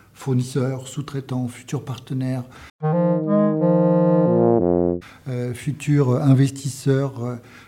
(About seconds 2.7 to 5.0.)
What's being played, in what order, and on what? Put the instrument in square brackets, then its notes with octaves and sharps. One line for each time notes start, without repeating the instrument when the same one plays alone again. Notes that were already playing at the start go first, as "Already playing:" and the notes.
[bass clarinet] D#3
[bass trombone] D#3 [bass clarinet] F3
[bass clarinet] G#3
F3
[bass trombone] A#2
F2